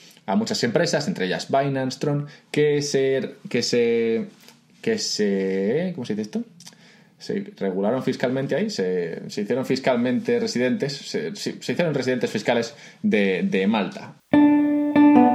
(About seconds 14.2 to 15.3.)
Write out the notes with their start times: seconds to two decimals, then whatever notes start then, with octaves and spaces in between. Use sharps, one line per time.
14.34 D4
14.96 D4
15.15 B3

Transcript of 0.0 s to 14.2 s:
a muchas empresas, entre ellas Binance, Tron, que se, que se, que se, ¿cómo se dice esto? Se regularon fiscalmente ahí, se, hicieron fiscalmente residentes, se, hicieron residentes fiscales de, de Malta.